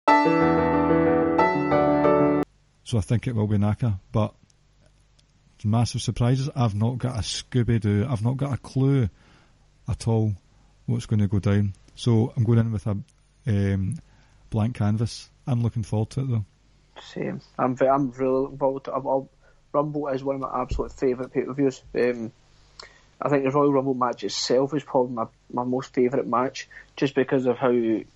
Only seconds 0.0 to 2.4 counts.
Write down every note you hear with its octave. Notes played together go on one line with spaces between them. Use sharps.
D4 E5 A5
E3
E2
E2
D4
E3
E2
E2
F#3 E5 A5
D3
D2 D5 F#5
D4
F#3 A4 D5
D3